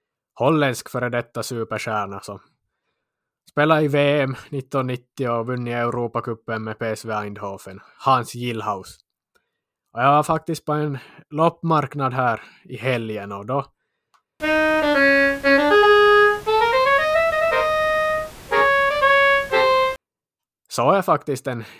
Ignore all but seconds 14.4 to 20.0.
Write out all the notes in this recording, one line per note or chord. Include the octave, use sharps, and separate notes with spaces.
D#4
D4
C#4
C#4
D4
G#4
G#4
A4
A#4
C5
C#5
D#5
E5
D#5
E5
A#4 C5 D#5
G#4 A#4 C#5
D5
C#5
G4 A4 C5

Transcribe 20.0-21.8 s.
såg jag faktiskt en,